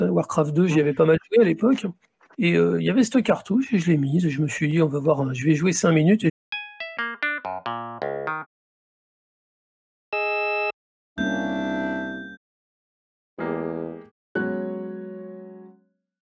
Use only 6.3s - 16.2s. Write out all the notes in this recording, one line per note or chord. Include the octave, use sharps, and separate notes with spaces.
G#5
E5
A#3
D4
F#2
A#2
C#2
D#3
G#4 D#5 E6
C2 G3 A#3 C#4 D4 E5 G6
E2 G#3 A#3 G4
F#3 G#3 B3 C#4 C#5 F#6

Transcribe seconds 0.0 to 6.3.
Warcraft 2, j'y avais pas mal joué à l'époque. Et euh, il y avait cette cartouche et je l'ai mise. Et je me suis dit, on va voir, hein, je vais jouer 5 minutes et